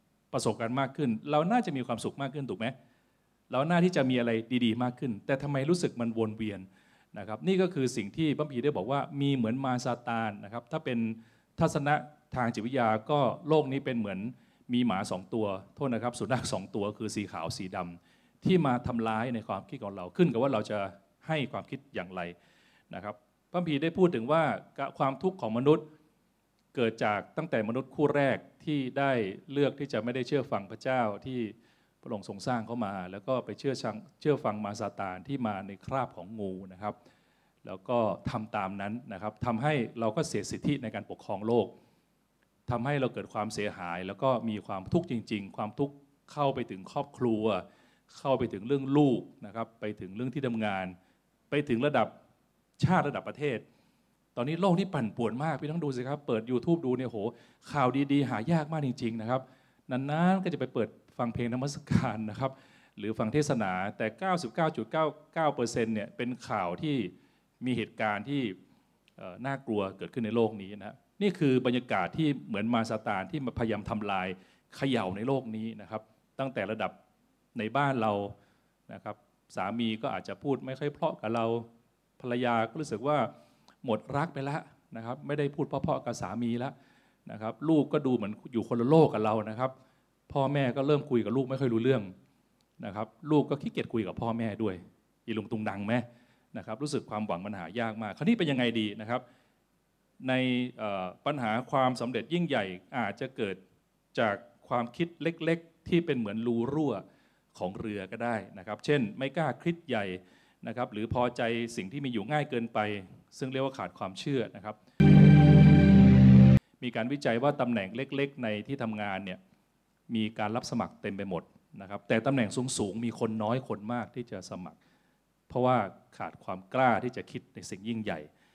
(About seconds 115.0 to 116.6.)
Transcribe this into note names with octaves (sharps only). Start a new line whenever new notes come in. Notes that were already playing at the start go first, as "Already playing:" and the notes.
Already playing: E2 D3 G3 G5
E2 C3 G3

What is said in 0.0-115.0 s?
ประสบการณ์มากขึ้น เราน่าจะมีความสุขมากขึ้นถูกไหมเราน่าที่จะมีอะไรดีๆ มากขึ้น แต่ทำไมรู้สึกมันวนเวียนนะครับนี่ก็คือสิ่งที่พระพีได้บอกว่ามีเหมือนมาซาตานนะครับถ้าเป็นทัศนะทางจิตวิทยาก็โลกนี้เป็นเหมือนมีหมาสองตัวโทษนะครับสุนัขสองตัวคือสีขาวสีดำที่มาทำร้ายในความคิดของเราขึ้นกับว่าเราจะให้ความคิดอย่างไรนะครับพระพีได้พูดถึงว่าความทุกข์ของมนุษย์เกิดจากตั้งแต่มนุษย์คู่แรกที่ได้เลือกที่จะไม่ได้เชื่อฟังพระเจ้าที่พระองค์ทรงสร้างเข้ามา แล้วก็ไปเชื่อเชื่อฟังมาซาตานที่มาในคราบของงูนะครับแล้วก็ทำตามนั้นนะครับทำให้เราก็เสียสิทธิในการปกครองโลกทำให้เราเกิดความเสียหาย แล้วก็มีความทุกข์จริง ๆ ความทุกข์เข้าไปถึงครอบครัวเข้าไปถึงเรื่องลูกนะครับ ไปถึงเรื่องที่ทำงานไปถึงระดับชาติระดับประเทศ ตอนนี้โลกนี่ปั่นป่วนมากพี่ต้องดูสิครับ เปิด YouTube ดูเนี่ยโห ข่าวดีๆ หายากมากจริง ๆ นะครับนานๆก็จะไปเปิดฟังเพลงนมัสการนะครับหรือฟังเทศนาแต่ 99.99%เนี่ยเป็นข่าวที่ มีเหตุการณ์ที่น่ากลัวเกิดขึ้นในโลกนี้นะนี่คือบรรยากาศที่เหมือนมาซาตานที่มาพยายามทำลายเขย่าในโลกนี้นะครับตั้งแต่ระดับในบ้านเรานะครับสามีก็อาจจะพูดไม่ค่อยเพราะกับเราภรรยาก็รู้สึกว่าหมดรักไปแล้วนะครับ ไม่ได้พูดเพราะๆกับสามีแล้วนะครับ ลูกก็ดูเหมือนอยู่คนละโลกกับเรานะครับพ่อแม่ก็เริ่มคุยกับลูกไม่ค่อยรู้เรื่องนะครับ ลูกก็ขี้เกียจคุยกับพ่อแม่ด้วยอีลุงตุงดังไหมนะครับ รู้สึกความหวังมันหายากมาก คราวนี้เป็นยังไงดีนะครับในปัญหาความสำเร็จยิ่งใหญ่อาจจะเกิดจากความคิดเล็ก ๆ ที่เป็นเหมือนรูรั่วของเรือก็ได้นะครับ เช่น ไม่กล้าคิดใหญ่นะครับหรือพอใจสิ่งที่มีอยู่ง่ายเกินไปซึ่งเรียกว่าขาดความเชื่อนะครับ